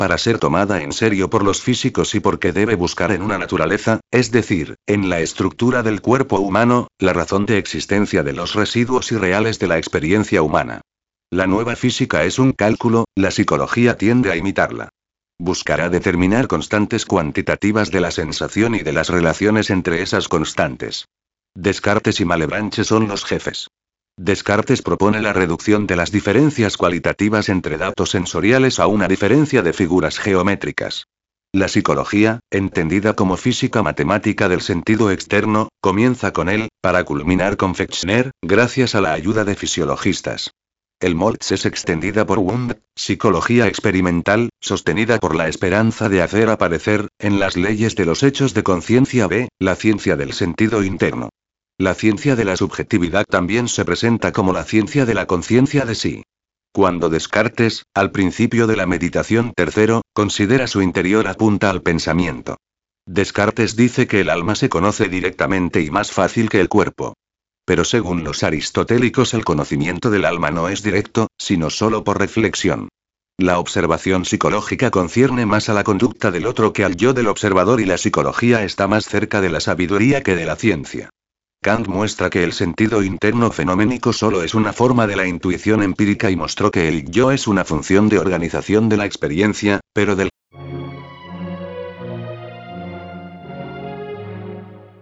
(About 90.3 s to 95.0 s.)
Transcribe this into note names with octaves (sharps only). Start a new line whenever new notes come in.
F2 C#3 F3 C#6
B5
F#2 F3 C#5
B4
A#2 F3 D#5
F5
F#2 F3
D#2 C#3 F#3 F5
G#4
G#2 F#3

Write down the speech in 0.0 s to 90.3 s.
para ser tomada en serio por los físicos y porque debe buscar en una naturaleza, es decir, en la estructura del cuerpo humano, la razón de existencia de los residuos irreales de la experiencia humana. La nueva física es un cálculo, la psicología tiende a imitarla. Buscará determinar constantes cuantitativas de la sensación y de las relaciones entre esas constantes. Descartes y Malebranche son los jefes. Descartes propone la reducción de las diferencias cualitativas entre datos sensoriales a una diferencia de figuras geométricas. La psicología, entendida como física matemática del sentido externo, comienza con él, para culminar con Fechner, gracias a la ayuda de fisiologistas. El Moltz es extendida por Wundt, psicología experimental, sostenida por la esperanza de hacer aparecer, en las leyes de los hechos de conciencia B, la ciencia del sentido interno. La ciencia de la subjetividad también se presenta como la ciencia de la conciencia de sí. Cuando Descartes, al principio de la meditación tercero, considera su interior apunta al pensamiento. Descartes dice que el alma se conoce directamente y más fácil que el cuerpo. Pero según los aristotélicos el conocimiento del alma no es directo, sino solo por reflexión. La observación psicológica concierne más a la conducta del otro que al yo del observador y la psicología está más cerca de la sabiduría que de la ciencia. Kant muestra que el sentido interno fenoménico solo es una forma de la intuición empírica y mostró que el yo es una función de organización de la experiencia, pero del